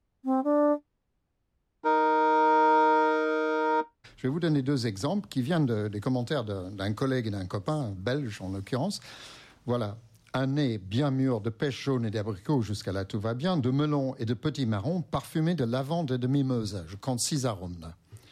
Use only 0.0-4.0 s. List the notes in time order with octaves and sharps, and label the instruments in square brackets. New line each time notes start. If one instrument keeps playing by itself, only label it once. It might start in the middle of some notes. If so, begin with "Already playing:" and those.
[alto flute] C4
D4
[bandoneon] D#4 A#4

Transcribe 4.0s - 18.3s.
Je vais vous donner deux exemples qui viennent de- des commentaires d'un collègue et d'un copain belge en l'occurrence. Voilà. Un nez bien mûr de pêche jaune et d'abricot, jusqu'à là tout va bien, de melon et de petits marrons, parfumé de lavande et de mimosa. Je compte six arômes.